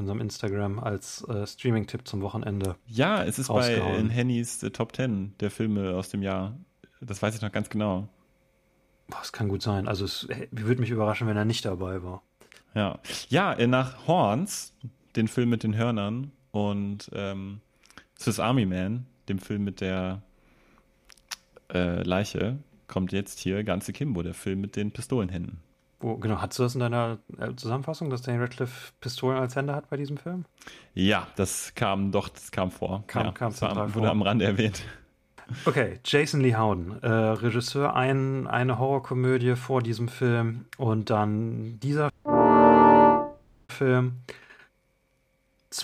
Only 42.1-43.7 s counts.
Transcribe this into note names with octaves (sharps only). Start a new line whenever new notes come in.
D#2 A#2 A3 D4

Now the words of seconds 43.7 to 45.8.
Film